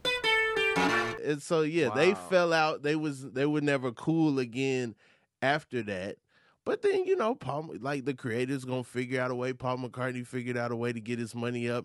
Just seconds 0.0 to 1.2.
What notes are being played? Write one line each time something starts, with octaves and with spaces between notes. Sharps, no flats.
B4
A4
G4
F2
A2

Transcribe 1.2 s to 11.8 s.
And so yeah, they fell out. They was they were never cool again after that. But then you know, Paul, like the creator's gonna figure out a way. Paul McCartney figured out a way to get his money up.